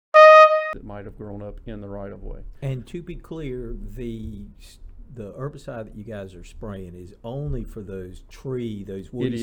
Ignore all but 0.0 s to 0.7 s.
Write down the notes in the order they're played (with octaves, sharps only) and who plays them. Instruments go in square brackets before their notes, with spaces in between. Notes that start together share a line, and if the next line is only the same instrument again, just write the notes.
[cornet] D#5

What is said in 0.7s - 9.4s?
that might have grown up in the right of way. And to be clear, the the herbicide that you guys are spraying is only for those tree, those woody is.